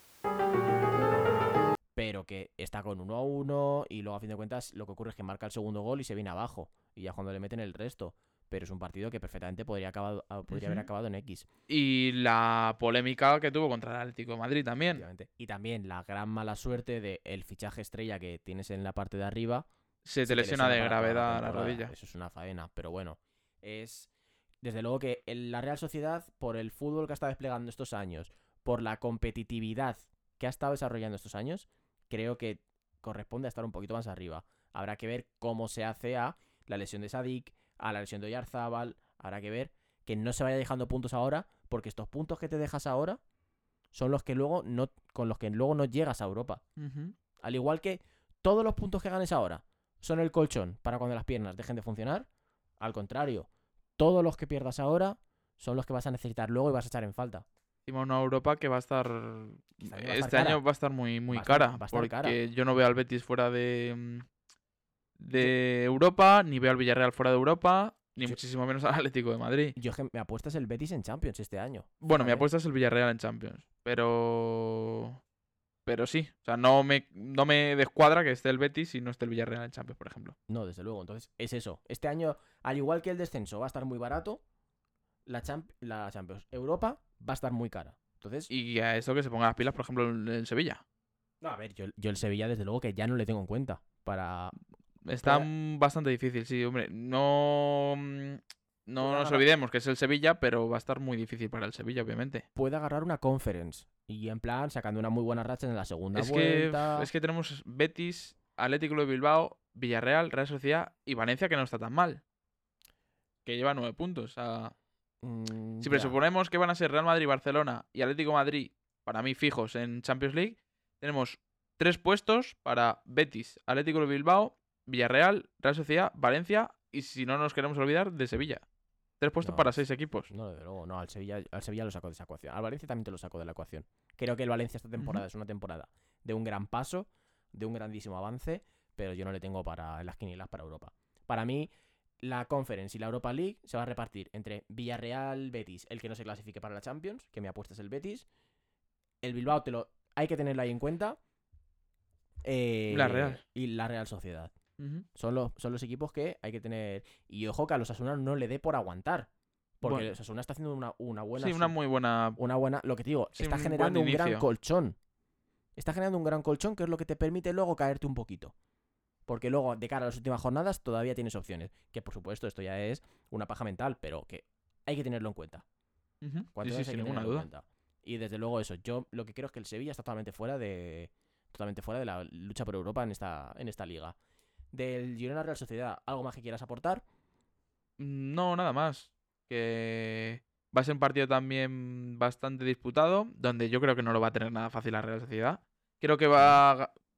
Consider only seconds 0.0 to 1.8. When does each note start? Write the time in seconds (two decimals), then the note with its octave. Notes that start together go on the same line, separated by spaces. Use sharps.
0.24 G3 G#4
0.39 G3 G4
0.53 A#2 F#4
0.68 A#2 G4
0.82 E3 G#4
0.92 G#4
0.97 C4 A4
1.11 G2 A4
1.25 A3 A#4
1.40 G3 A4
1.54 D#3 G#4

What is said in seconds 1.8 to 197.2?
Pero que está con 1-1 y luego a fin de cuentas lo que ocurre es que marca el segundo gol y se viene abajo. Y ya cuando le meten el resto. pero es un partido que perfectamente podría, acabado, ah, haber acabado en X. Y la polémica que tuvo contra el Atlético de Madrid también. Y también la gran mala suerte de el fichaje estrella que tienes en la parte de arriba. Se te se lesiona de gravedad la temporada. rodilla. Eso es una faena, pero bueno, es desde luego que la Real Sociedad, por el fútbol que ha estado desplegando estos años, por la competitividad que ha estado desarrollando estos años, creo que corresponde a estar un poquito más arriba. Habrá que ver cómo se hace a la lesión de Sadik, a la lesión de Oyarzábal, habrá que ver que no se vaya dejando puntos ahora, porque estos puntos que te dejas ahora son los que luego no con los que luego no llegas a Europa. Al igual que todos los puntos que ganes ahora son el colchón para cuando las piernas dejen de funcionar. Al contrario, todos los que pierdas ahora son los que vas a necesitar luego y vas a echar en falta. Encima una Europa que va a estar. Este año va a estar cara. año va a estar muy, muy Va a estar- cara. va a estar porque cara. yo no veo al Betis fuera de. mm, de Europa, ni veo al Villarreal fuera de Europa, ni Yo- muchísimo menos al Atlético de Madrid. Yo es que me apuestas el Betis en Champions este año. Bueno, mi Fíjate. apuesta es el Villarreal en Champions. Pero. Pero sí. O sea, no me, no me descuadra que esté el Betis y no esté el Villarreal en Champions, por ejemplo. No, desde luego. Entonces, es eso. Este año, al igual que el descenso va a estar muy barato, la, Champ- la Champions Europa va a estar muy cara. Entonces, Y a eso que se pongan las pilas, por ejemplo, en, Sevilla. no, a ver, yo, yo el Sevilla, desde luego que ya no le tengo en cuenta. Para. Está mm, bastante difícil, sí, hombre. No. mm, No nos olvidemos que es el Sevilla, pero va a estar muy difícil para el Sevilla, obviamente. Puede agarrar una conference. Y en plan, sacando una muy buena racha en la segunda Es que, vuelta. es que tenemos Betis, Atlético de Bilbao, Villarreal, Real Sociedad y Valencia, que no está tan mal. Que lleva nueve puntos. O sea, Mm, si presuponemos que van a ser Real Madrid, Barcelona y Atlético de Madrid, para mí fijos en Champions League, tenemos tres puestos para Betis, Atlético de Bilbao, Villarreal, Real Sociedad, Valencia y si no nos queremos olvidar de Sevilla. Tres puestos No, para seis equipos. No, desde luego, no, al Sevilla, al Sevilla lo saco de esa ecuación. Al Valencia también te lo saco de la ecuación. Creo que el Valencia esta temporada es una temporada de un gran paso, de un grandísimo avance, pero yo no le tengo para las quinielas para Europa. Para mí, la Conference y la Europa League se va a repartir entre Villarreal, Betis, el que no se clasifique para la Champions, que mi apuesta es el Betis. El Bilbao te lo hay que tenerlo ahí en cuenta. Eh, La Real. Y la Real Sociedad. Son los, son los equipos que hay que tener. Y ojo que a los Asuna no le dé por aguantar. Porque Bueno. los Asuna está haciendo una, una buena. Sí, una muy buena. una buena. Lo que te digo, Sí, está un generando un gran colchón. Está generando un gran colchón que es lo que te permite luego caerte un poquito. Porque luego, de cara a las últimas jornadas, todavía tienes opciones. Que por supuesto, esto ya es una paja mental, pero que hay que tenerlo en cuenta. Ujú. Cuanto Sí, sí, hay sin duda. cuenta. Y desde luego eso, yo lo que creo es que el Sevilla está totalmente fuera de. Totalmente fuera de la lucha por Europa en esta, en esta liga. Del Girona Real Sociedad, ¿algo más que quieras aportar? No, nada más. Que va a ser un partido también bastante disputado, donde yo creo que no lo va a tener nada fácil la Real Sociedad. Creo que va